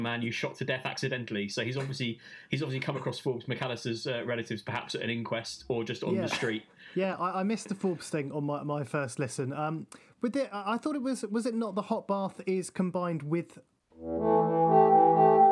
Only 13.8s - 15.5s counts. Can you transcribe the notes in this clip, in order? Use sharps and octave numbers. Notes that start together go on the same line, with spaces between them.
E2
E3 A3
E3
A3 G4
E3
A3 G4